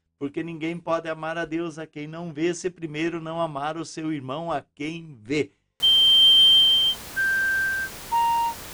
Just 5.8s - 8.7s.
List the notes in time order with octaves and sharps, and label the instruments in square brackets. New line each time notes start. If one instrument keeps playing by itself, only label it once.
[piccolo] G7
G6
A#5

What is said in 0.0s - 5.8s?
Porque ninguém pode amar a Deus a quem não vê, se primeiro não amar o seu irmão a quem vê.